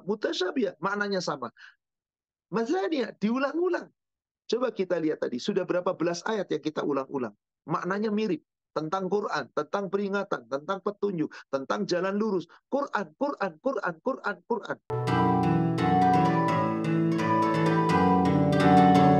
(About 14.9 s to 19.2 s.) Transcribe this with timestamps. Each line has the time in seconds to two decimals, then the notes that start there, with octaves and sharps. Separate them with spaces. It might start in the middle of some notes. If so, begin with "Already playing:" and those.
Already playing: B2 A4
15.07 F#2 E4 G4
15.43 E3
15.78 F#2 F#4 A4
16.01 G4 B4
16.13 E3 C#5
16.25 B4 D5
16.48 A2 C#5 E5
16.84 E3
17.12 C#5
17.18 A2 B4 D5
17.42 A4 C#5
17.54 E3 A4
17.66 G4 B4
17.89 F#2 G4 B4
18.25 D3
18.52 G4
18.60 F#2 F#4 A4
18.77 F#4 A4
18.95 D3 A4 C#5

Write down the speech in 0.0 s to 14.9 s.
Mutasyabihah maknanya sama. Mazania diulang-ulang. Coba kita lihat tadi, sudah berapa belas ayat yang kita ulang-ulang. Maknanya mirip tentang Quran, tentang peringatan, tentang petunjuk, tentang jalan lurus. Quran, Quran, Quran, Quran, Quran.